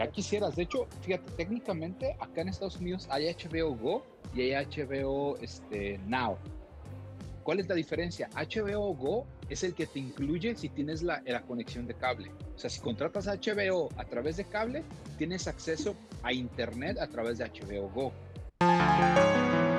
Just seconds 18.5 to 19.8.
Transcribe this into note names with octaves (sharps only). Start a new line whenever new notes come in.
F3 A5
G#5
A5
D2
G#5
F3 G5
G#2 C#5
B3
E3